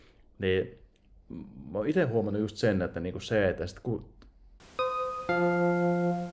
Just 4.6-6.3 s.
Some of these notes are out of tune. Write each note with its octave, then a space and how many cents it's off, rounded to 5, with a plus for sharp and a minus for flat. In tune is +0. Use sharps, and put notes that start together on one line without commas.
C5 -35 D#6 +0
F3 +0 F5 +0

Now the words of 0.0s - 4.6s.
Niin mä oon itse huomannut just sen, että niin kuin se, että sit kun